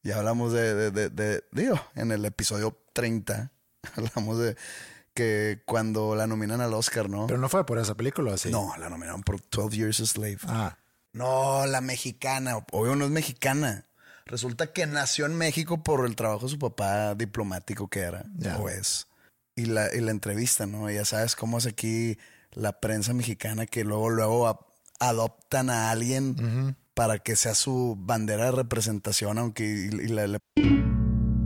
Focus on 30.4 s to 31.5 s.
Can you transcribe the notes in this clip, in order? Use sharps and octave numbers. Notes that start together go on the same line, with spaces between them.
D4
B1 A2 C#4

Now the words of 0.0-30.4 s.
Ya hablamos de, de, de, de- digo, en el episodio 30, hablamos de que cuando la nominan al Oscar, ¿no? Pero no fue por esa película, sí. No, la nominaron por 12 Years a Slave. Ah, No, la mexicana, obvio no es mexicana. Resulta que nació en México por el trabajo de su papá diplomático que era, Ya. o es. Y la, y la entrevista, ¿no? Ya sabes cómo es aquí la prensa mexicana que luego, luego adoptan a alguien para que sea su bandera de representación, aunque y, y le, le